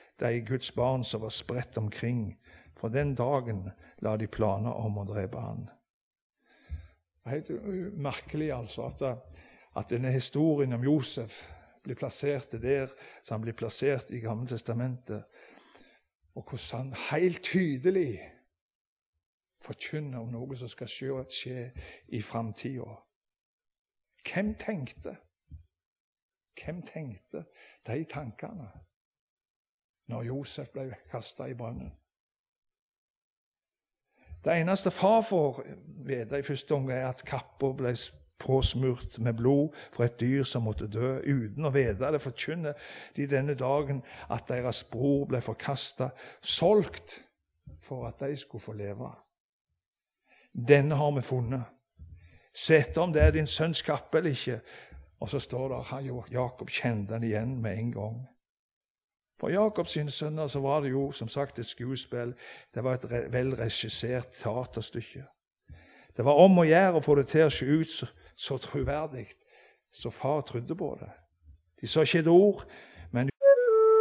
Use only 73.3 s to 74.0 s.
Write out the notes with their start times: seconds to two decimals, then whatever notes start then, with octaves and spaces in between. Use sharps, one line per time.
73.42 C#5
73.55 B4
73.67 A4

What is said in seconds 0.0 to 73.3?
de Guds barn som var spredt omkring Fra den dagen la de planer om å drepe han. Det er helt merkelig altså at, at denne historien om Josef blir plassert der som han blir plassert i Gamle Testamentet, og hvordan han helt tydelig forkynner om noe som skal skje, skje i framtida. Hvem tenkte? Hvem tenkte de tankene når Josef ble kasta i brønnen? Det eneste far får vite i første omgang, er at kappa ble påsmurt med blod fra et dyr som måtte dø. Uten å vite det forkynner de denne dagen at deres bror ble forkasta, solgt for at de skulle få leve. Denne har vi funnet. Sett om det er din sønns kappe eller ikke. Og så står det at Jakob kjente den igjen med en gang. For Jakobs sønner så var det jo som sagt et skuespill. Det var et velregissert teaterstykke. Det var om å gjøre å få det til å se ut så, så troverdig så far trodde på det. De sa ikke et ord, men